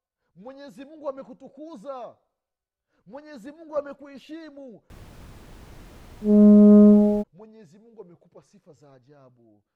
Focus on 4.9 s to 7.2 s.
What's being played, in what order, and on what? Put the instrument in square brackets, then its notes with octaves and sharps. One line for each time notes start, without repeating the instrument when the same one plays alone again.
[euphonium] G#3